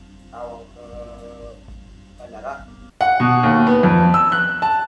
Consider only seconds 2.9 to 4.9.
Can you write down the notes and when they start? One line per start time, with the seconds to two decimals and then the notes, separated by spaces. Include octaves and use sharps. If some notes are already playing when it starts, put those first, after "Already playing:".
3.01 F#5
3.20 B2
3.43 D#2
3.67 B3
3.83 F2
4.14 E6
4.32 F#6
4.62 A5